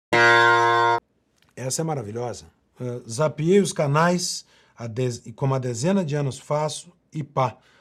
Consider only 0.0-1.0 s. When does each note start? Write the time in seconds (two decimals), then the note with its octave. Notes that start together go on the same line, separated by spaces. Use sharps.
0.13 A#2